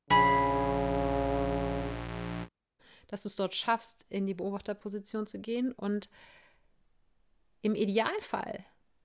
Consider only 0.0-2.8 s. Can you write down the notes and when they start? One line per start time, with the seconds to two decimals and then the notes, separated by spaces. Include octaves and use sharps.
0.10 A#1 C#3 G#4 B5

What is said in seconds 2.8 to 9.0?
dass du es dort schaffst, in die Beobachterposition zu gehen und im Idealfall